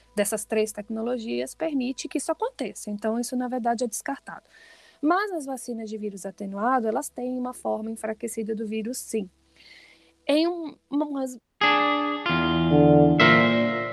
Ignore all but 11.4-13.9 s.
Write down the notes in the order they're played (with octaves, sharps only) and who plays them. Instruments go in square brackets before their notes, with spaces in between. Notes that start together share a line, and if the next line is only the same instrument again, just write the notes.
[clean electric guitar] D4 G#4
E2 F4
[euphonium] D3
[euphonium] A#2 [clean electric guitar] A#4 C5 E5